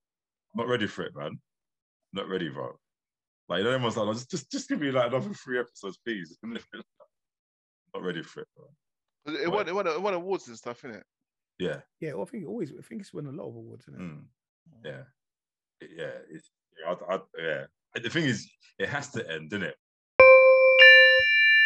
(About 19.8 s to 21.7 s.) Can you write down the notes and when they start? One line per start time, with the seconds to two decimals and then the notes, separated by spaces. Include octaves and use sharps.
20.20 C5 D7
20.79 A6 D7 F7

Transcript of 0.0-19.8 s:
I'm not ready for it, man. not ready, bro. Like everyone's like, just, just, just give me like another three episodes, please. not ready for it, bro. It won, it won, it won awards and stuff, innit? Yeah. Yeah, well, I think it always. I think it's won a lot of awards, isn't it? Mm. Yeah. It- yeah. It's, yeah, I, I, yeah. The thing is, it has to end, doesn't it?